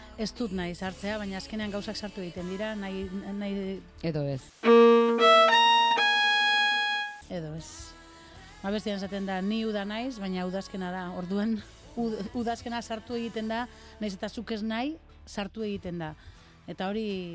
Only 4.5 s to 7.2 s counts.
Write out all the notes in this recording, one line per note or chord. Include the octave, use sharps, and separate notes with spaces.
A#3
E5
A#5
G#5